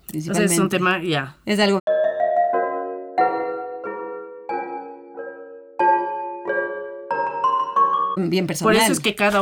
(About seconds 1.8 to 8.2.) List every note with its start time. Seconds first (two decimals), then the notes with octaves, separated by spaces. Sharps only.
1.87 C#4 F#4 A#4 C#5 D#5
2.04 E5
2.20 F5
2.37 F5
2.53 C#4 F#4 A#4 C#5
3.18 E4 G#4 B4 F#5
3.84 E4 G#4 B4
4.49 C#4 F4 A#4 C#5 G#5
5.15 C#4 F4 A#4 C#5
5.79 F4 G#4 C#5 A5
6.45 F4 G#4 C#5
7.11 D4 G4 A#4 C#5 A#5
7.27 A#5
7.44 C6
7.59 C6
7.76 D4 G4 A#4 C#5 C#6
7.93 D6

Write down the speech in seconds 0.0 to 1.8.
Entonces es un tema, ya. Es algo